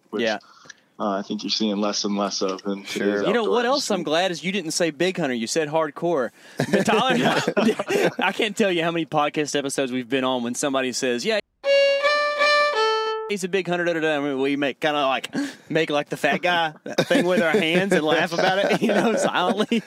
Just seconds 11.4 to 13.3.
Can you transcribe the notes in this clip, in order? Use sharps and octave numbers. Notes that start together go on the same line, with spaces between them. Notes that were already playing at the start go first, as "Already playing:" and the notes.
C#5
D5
D5
A4